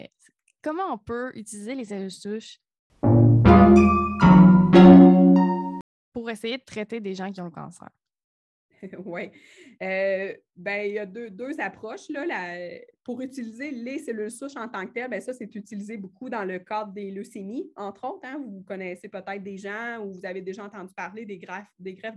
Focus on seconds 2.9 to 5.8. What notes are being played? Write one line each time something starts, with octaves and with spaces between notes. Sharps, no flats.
G1 A#2
E2 G3 G#3 F4 F5
D6 D#7
G1 E3 F#3 B5 F6
F#3 C#4 F4 C#5 F#5
A#5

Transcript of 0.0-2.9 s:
comment on peut utiliser les cellules souches